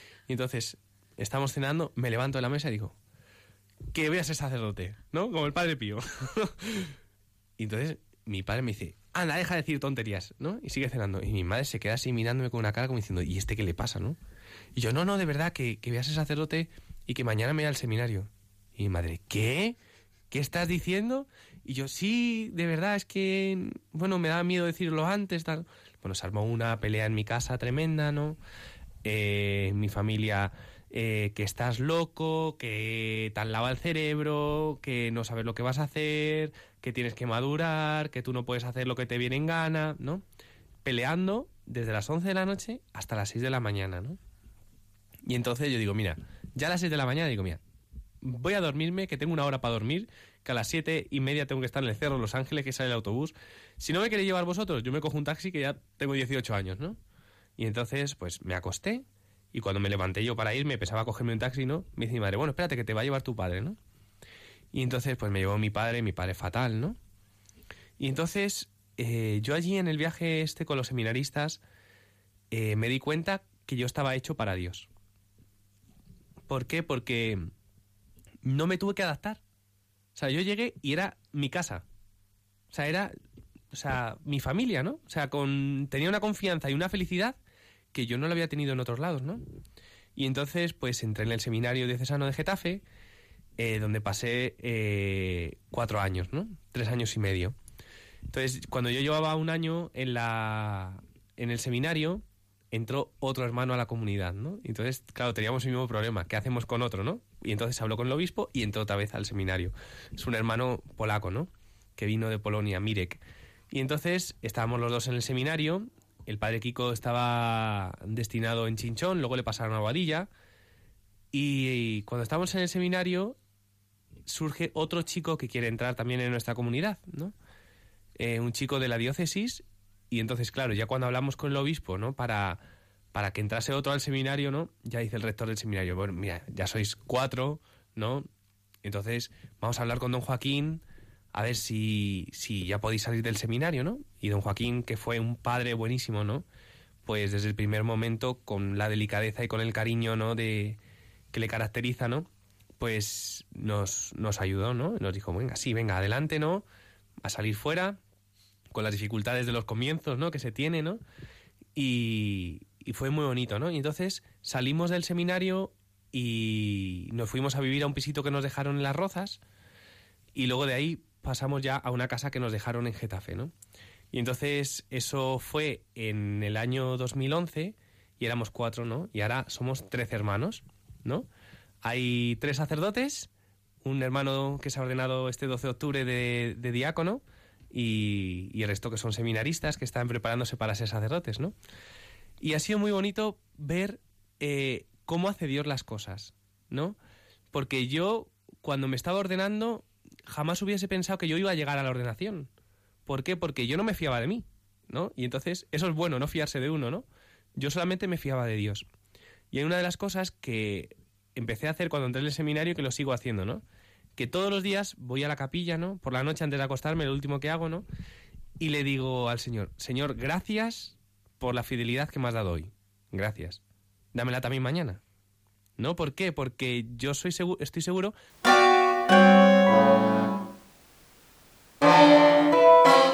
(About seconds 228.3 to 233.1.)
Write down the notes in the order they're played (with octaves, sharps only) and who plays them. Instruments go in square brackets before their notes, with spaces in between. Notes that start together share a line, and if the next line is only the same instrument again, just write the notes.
[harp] B3 [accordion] F#4 [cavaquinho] G4 D5 F5
[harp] G3 F#4 C5 [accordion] C4 [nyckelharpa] C#5 [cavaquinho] F#5 G5
[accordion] A2 C#3 [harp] B5
[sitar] D3 E3 F3 [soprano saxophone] D4
[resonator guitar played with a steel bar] E4 [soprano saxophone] B4
[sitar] F3 C4 E5